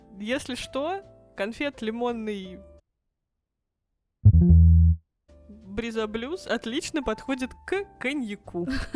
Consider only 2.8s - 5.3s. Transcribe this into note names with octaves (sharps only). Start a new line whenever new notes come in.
G#2
E2
F3
E2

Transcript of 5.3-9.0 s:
бризоблюз отлично подходит к коньяку.